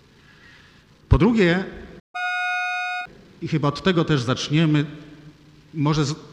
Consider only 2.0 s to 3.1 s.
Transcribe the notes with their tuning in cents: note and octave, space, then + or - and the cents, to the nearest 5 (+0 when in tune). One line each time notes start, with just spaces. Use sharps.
F#5 -40 D#6 +0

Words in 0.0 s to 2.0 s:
Po drugie,